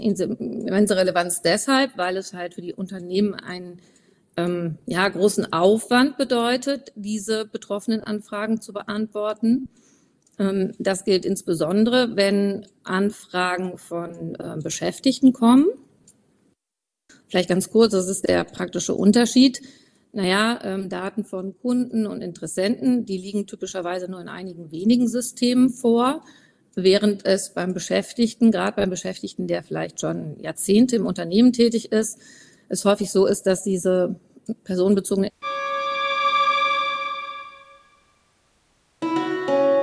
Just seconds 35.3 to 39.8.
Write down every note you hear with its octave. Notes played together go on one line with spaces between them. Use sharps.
C#5 D6
E4
F#4
C#4